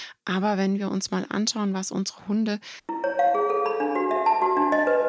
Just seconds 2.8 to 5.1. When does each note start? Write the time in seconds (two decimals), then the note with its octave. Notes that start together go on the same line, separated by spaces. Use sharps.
2.89 E4
3.04 C#5
3.19 F5
3.35 G#4
3.50 A4
3.66 B5
3.80 D4
3.95 F#4
4.11 E5
4.26 A5
4.42 F#4
4.57 D4
4.72 D#5
4.87 B4